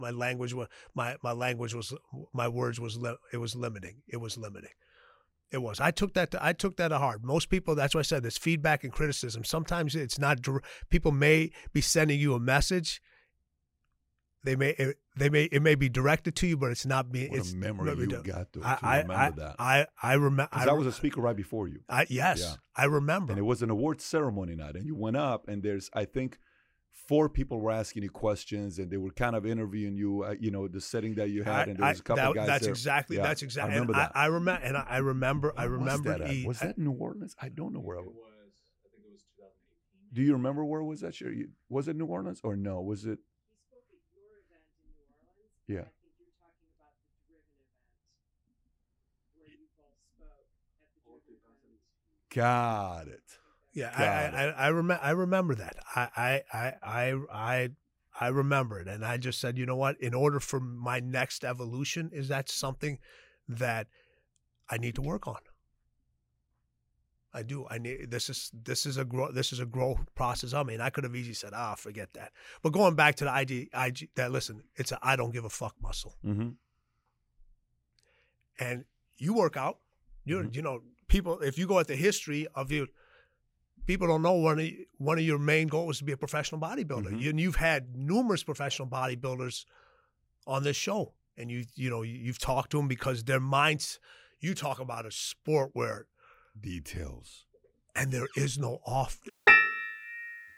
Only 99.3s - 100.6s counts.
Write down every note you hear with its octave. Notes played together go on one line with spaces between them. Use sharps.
E6 A6 A#6 D7 E7